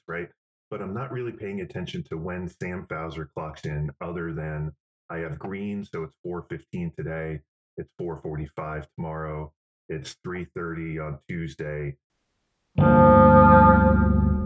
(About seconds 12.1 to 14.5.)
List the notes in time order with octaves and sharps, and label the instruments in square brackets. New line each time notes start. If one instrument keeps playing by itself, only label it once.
[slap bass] G1 D2 A#3 [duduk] F3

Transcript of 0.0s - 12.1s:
Right. But I'm not really paying attention to when Sam Fowler clocks in, other than I have green. So it's 415 today. It's 445 tomorrow. It's 330 on Tuesday.